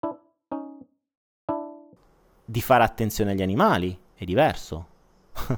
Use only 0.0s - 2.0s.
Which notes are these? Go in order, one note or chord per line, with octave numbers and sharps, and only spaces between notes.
D4 E4
C#4 D#4
D4 E4